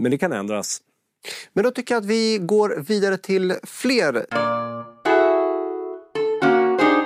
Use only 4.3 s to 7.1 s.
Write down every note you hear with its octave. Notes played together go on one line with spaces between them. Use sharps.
A#2 D5
E4 F#4 G#4 A4 E5
A4
A#3 C#4 F#4
D4 D#4 G4 G#4 C5